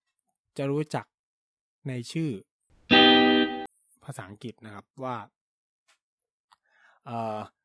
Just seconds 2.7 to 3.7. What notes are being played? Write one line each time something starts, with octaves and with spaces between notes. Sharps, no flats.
B3 D#4 G4